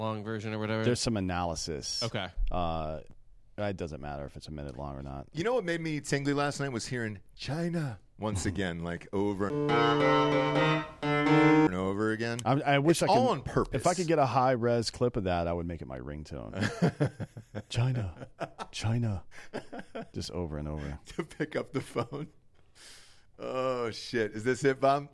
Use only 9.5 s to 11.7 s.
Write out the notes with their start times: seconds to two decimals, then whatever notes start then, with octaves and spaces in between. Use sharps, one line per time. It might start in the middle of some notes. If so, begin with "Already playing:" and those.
Already playing: D3
9.69 A#2
10.00 C3
10.32 C3
10.55 C3 D#3
11.03 D3
11.26 D3 D#3